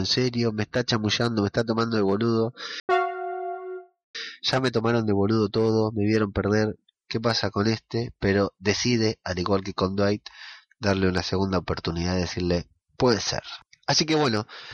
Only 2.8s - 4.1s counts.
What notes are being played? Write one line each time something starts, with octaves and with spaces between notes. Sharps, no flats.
F#4 F5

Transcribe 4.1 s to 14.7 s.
ya me tomaron de boludo todo, me vieron perder, qué pasa con este, pero decide, al igual que con Dwight, darle una segunda oportunidad de decirle, puede ser. Así que bueno,